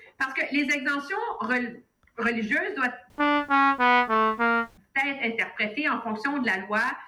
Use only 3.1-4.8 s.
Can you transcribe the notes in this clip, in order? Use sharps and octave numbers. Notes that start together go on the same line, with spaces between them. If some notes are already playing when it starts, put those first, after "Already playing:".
D4
C#4
B3
A3
A#3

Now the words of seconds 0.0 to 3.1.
parce que les exemptions rel- religieuses doivent